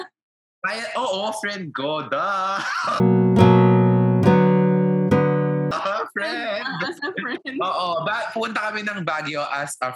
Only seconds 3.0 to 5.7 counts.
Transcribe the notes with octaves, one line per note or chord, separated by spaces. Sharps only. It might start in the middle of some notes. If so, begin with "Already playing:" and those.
Already playing: B2 F#3 A#3
B2 F#3 A#3
D3 F#3 B3
D3 F#3 B3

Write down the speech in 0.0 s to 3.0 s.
Bias, oo, friend ko, duh.